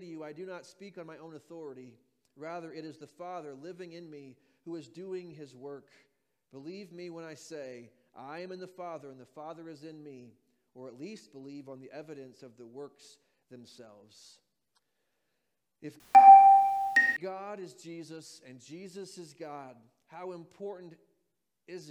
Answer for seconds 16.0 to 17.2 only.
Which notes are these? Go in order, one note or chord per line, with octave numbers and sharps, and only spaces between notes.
G5
A#6